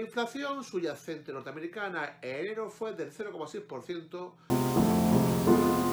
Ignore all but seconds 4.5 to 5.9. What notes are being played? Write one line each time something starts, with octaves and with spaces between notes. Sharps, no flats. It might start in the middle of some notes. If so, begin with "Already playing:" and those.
Already playing: C3 G#3 B3 F4 G#4
F2 D3 A3 E4
F2 C3 G#3
F3 G#3 B3 F4 A4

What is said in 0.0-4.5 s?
inflación subyacente norteamericana en enero fue del 0,6%,